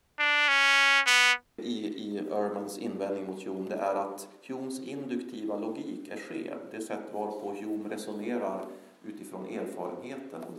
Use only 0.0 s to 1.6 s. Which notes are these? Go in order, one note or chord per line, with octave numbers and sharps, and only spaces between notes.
D4
C#4
B3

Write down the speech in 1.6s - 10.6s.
i, i Ermans invändning mot Hume det är att Humes induktiva logik är skev. Det sätt varpå Hume resonerar utifrån erfarenheten och